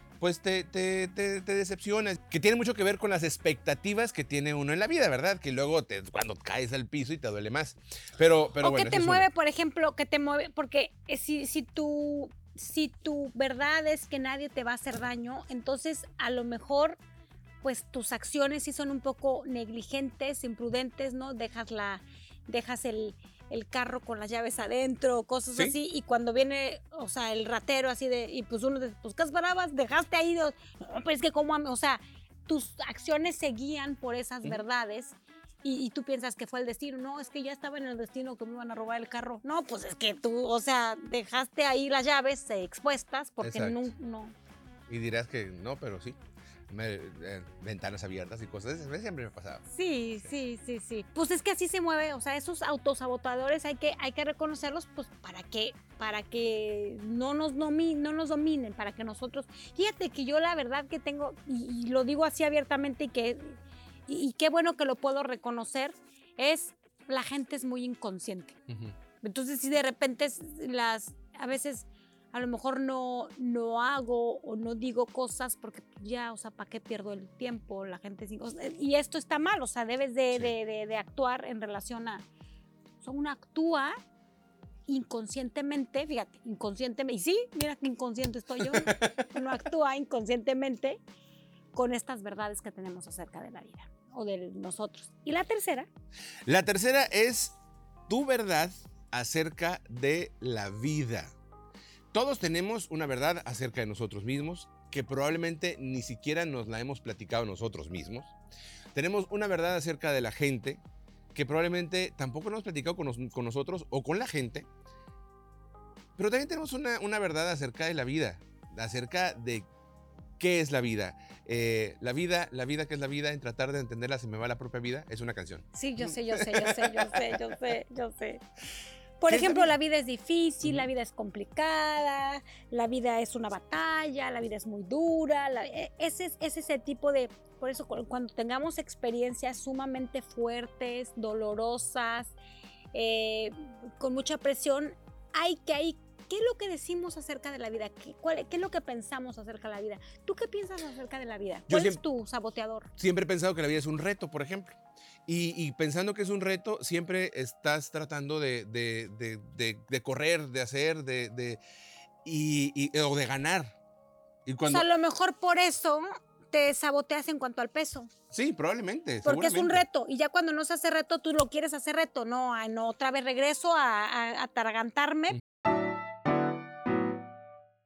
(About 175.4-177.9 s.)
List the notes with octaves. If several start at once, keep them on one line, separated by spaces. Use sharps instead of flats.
A2 F#3 D4 E5 A5
D3 F#3 B3 E4 D5 F#5
A2 F#3 B3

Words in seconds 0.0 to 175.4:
pues te, te, te, te decepcionas. Que tiene mucho que ver con las expectativas que tiene uno en la vida, ¿verdad? Que luego te, cuando caes al piso y te duele más. Pero, pero o bueno, que te mueve, una. por ejemplo, que te mueve, porque eh, si, si tu si tu verdad es que nadie te va a hacer daño, entonces a lo mejor pues tus acciones sí son un poco negligentes, imprudentes, ¿no? Dejas la dejas el, el carro con las llaves adentro, cosas Sí. así, y cuando viene, o sea, el ratero así de, y pues uno de, pues ¿qué esperabas? Dejaste ahí, no, pues es que como, o sea, tus acciones se guían por esas verdades y, y tú piensas que fue el destino. No, es que ya estaba en el destino que me iban a robar el carro. No, pues es que tú, o sea, dejaste ahí las llaves expuestas porque Exacto. no, no. Y dirás que no, pero sí. Me- eh, ventanas abiertas y cosas. Eso siempre me pasaba. Sí, sí, sí, sí. Pues es que así se mueve, o sea, esos autosabotadores hay que, hay que reconocerlos pues para que, para que no nos, domi- no nos dominen, para que nosotros... Fíjate que yo la verdad que tengo, y, y lo digo así abiertamente y que... Y, y qué bueno que lo puedo reconocer, es la gente es muy inconsciente. Entonces, si de repente las, a veces a lo mejor no, no hago o no digo cosas porque ya, o sea, ¿para qué pierdo el tiempo? La gente sin cosas. Y esto está mal, o sea, debes de, Sí. de- de- de actuar en relación a... O sea, uno actúa inconscientemente, fíjate, inconscientemente, y sí, mira qué inconsciente estoy yo, uno actúa inconscientemente con estas verdades que tenemos acerca de la vida o de nosotros. Y la tercera, La tercera es tu verdad acerca de la vida. Todos tenemos una verdad acerca de nosotros mismos que probablemente ni siquiera nos la hemos platicado nosotros mismos. Tenemos una verdad acerca de la gente que probablemente tampoco nos hemos platicado con, nos- con nosotros o con la gente. Pero también tenemos una, una verdad acerca de la vida, acerca de qué es la vida. Eh, la vida, la vida que es la vida, en tratar de entenderla se me va la propia vida, es una canción. Sí, yo sé, yo sé, yo sé, yo sé, yo sé, yo sé. Por ¿Qué es la ejemplo, vida? la vida es difícil, la vida es complicada, la vida es una batalla, la vida es muy dura. la- e- ese, es, es ese tipo de... Por eso cu- cuando tengamos experiencias sumamente fuertes, dolorosas, eh, con mucha presión, hay que hay ¿Qué es lo que decimos acerca de la vida? ¿Qué, cuál- qué es lo que pensamos acerca de la vida? ¿Tú qué piensas acerca de la vida? Yo ¿Cuál es siempre- tu saboteador? siempre he pensado que la vida es un reto, por ejemplo. Y, y pensando que es un reto, siempre estás tratando de, de- de- de- correr, de hacer, de, de- y, y- o de ganar. Y cuando, O sea, a lo mejor por eso te saboteas en cuanto al peso. sí, probablemente. Porque es un reto. Y ya cuando no se hace reto, tú lo quieres hacer reto. No, ay, no otra vez regreso a, a, a atragantarme Ujú.